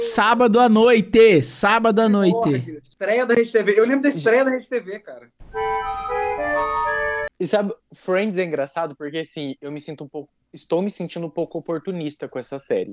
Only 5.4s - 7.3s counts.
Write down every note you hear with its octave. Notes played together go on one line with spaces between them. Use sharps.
A4 G5 B5 G6
G5 D#6 E6
G#4 B4 G5 G#5
D4 D5 F5
A4 A#5 C#6 D#6
A4 D5 B5 G#6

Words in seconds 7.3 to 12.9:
E sabe, Friends é engraçado porque assim, eu me sinto um pouco. Estou me sentindo um pouco oportunista com essa série.